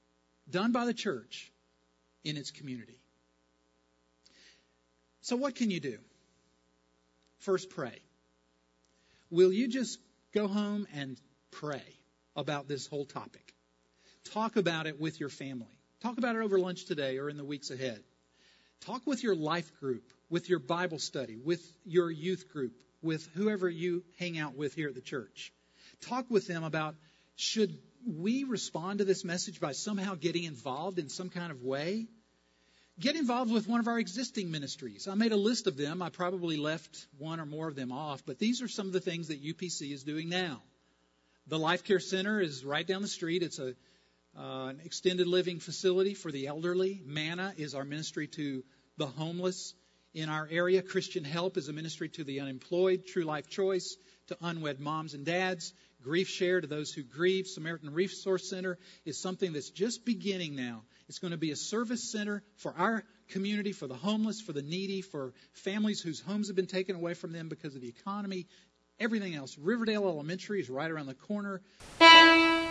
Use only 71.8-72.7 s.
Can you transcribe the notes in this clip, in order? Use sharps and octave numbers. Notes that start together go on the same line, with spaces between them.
E4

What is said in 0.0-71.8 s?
done by the church in its community. So, what can you do? First, pray. Will you just go home and pray about this whole topic? Talk about it with your family. Talk about it over lunch today or in the weeks ahead. Talk with your life group, with your Bible study, with your youth group, with whoever you hang out with here at the church. Talk with them about should we respond to this message by somehow getting involved in some kind of way? Get involved with one of our existing ministries. I made a list of them. I probably left one or more of them off, but these are some of the things that UPC is doing now. The Life Care Center is right down the street. It's a uh, an extended living facility for the elderly. Manna is our ministry to the homeless in our area. Christian Help is a ministry to the unemployed. True Life Choice to unwed moms and dads. Grief Share to those who grieve. Samaritan Resource Center is something that's just beginning now. It's going to be a service center for our community, for the homeless, for the needy, for families whose homes have been taken away from them because of the economy, everything else. Riverdale Elementary is right around the corner.